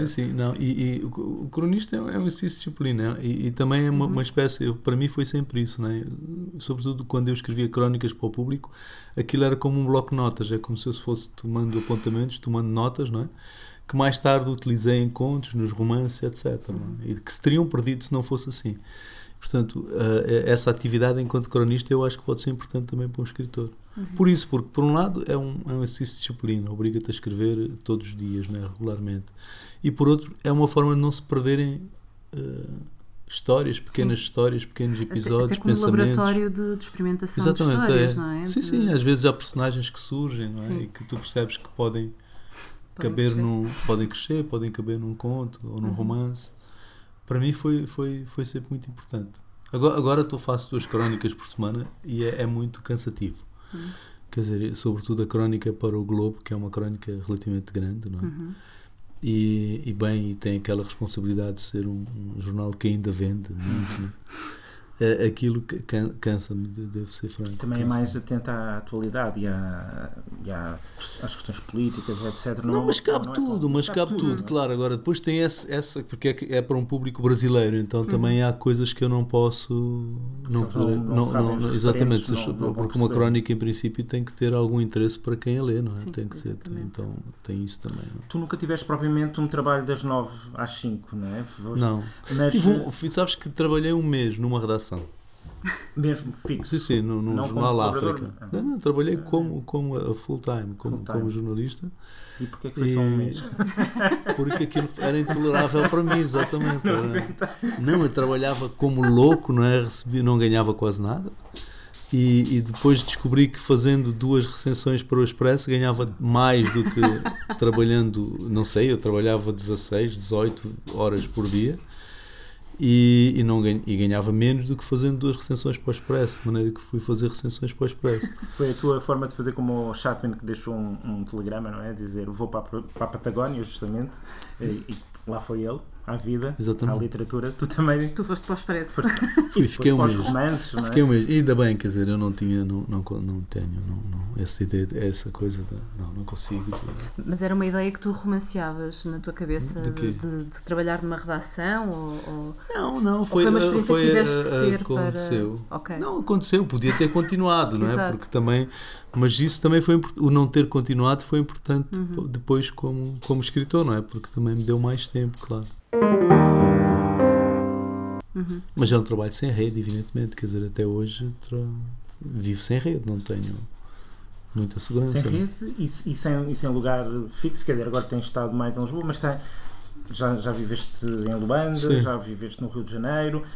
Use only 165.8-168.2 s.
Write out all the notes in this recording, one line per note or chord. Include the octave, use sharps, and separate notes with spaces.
A#3
G#3
G3
F3
D#2 D#3 G3
G2
G2
C4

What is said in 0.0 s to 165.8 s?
sim, sim. Não, e, e o, cronista é um é exercício de disciplina e, e também é uma, uma espécie, eu- para mim foi sempre isso, né? sobretudo quando eu escrevia crónicas para o público, aquilo era como um bloco de notas, é como se eu fosse tomando apontamentos, tomando notas, não é? que mais tarde utilizei em contos, nos romances, etc. não é? E que se teriam perdido se não fosse assim. Portanto, uh, essa atividade enquanto cronista eu acho que pode ser importante também para um escritor. Uhum. Por isso, porque por um lado é um, é um exercício de disciplina, obriga-te a escrever todos os dias, né, regularmente. E por outro, é uma forma de não se perderem uh, histórias, pequenas sim. histórias, pequenos episódios, até, até como pensamentos. laboratório de, de experimentação Exatamente, de histórias, é. não é? Sim, sim, às vezes há personagens que surgem, não é? E que tu percebes que podem, podem caber crescer. num, podem crescer, podem caber num conto ou num uhum. romance. Para mim foi, foi, foi sempre muito importante. Agora, agora estou faço duas crónicas por semana e é, é muito cansativo. Uhum. Quer dizer, sobretudo a crónica para o Globo, que é uma crónica relativamente grande, não é? Uhum. E, e, bem, e tem aquela responsabilidade de ser um, um jornal que ainda vende muito. É, aquilo que cansa-me, devo ser franco. Também é mais atento à atualidade e, à, e à, às questões políticas, etc. Não, não mas cabe não é tudo, é mas cabe, cabe tudo, tudo claro. Agora, depois tem essa, essa porque é, é, para um público brasileiro, então uhum. também há coisas que eu não posso. Não, poder, não, não, não exatamente, porque uma crónica, em princípio, tem que ter algum interesse para quem a lê, não é? Sim, tem que ser, então tem isso também. Tu nunca tiveste propriamente um trabalho das nove às cinco, não é? Não. Mas, Tive um, sabes que trabalhei um mês numa redação mesmo fixo? Sim, sim, no, no Jornal África. Não, não, trabalhei como, como a full time, como, full time. como jornalista. E porquê que foi e... só um mês? Porque aquilo era intolerável para mim, exatamente. Não, não, eu trabalhava como louco, não é? Recebi, não ganhava quase nada. E, e, depois descobri que fazendo duas recensões para o Expresso ganhava mais do que trabalhando, não sei, eu trabalhava 16, 18 horas por dia e, e, não ganha, e ganhava menos do que fazendo duas recensões para o Expresso, de maneira que fui fazer recensões para o Expresso. Foi a tua forma de fazer como o Chapman que deixou um, um telegrama, não é? Dizer vou para a, para a Patagónia, justamente, e, e lá foi ele à vida, Exatamente. à literatura. Tu também. Tu foste para o Expresso. Fui, fiquei um mês. romances, não é? Fiquei um mês. Ainda bem, quer dizer, eu não tinha, não, não, não tenho não, não, essa ideia, essa coisa, de, não, não consigo. Mas era uma ideia que tu romanceavas na tua cabeça de, de, de, de trabalhar numa redação? Ou, ou, não, não, foi, foi uma experiência foi, que tiveste de ter aconteceu. para. Okay. Não, aconteceu, podia ter continuado, não é? Porque também. Mas isso também foi o não ter continuado foi importante uhum. depois como, como escritor, não é? Porque também me deu mais tempo, claro.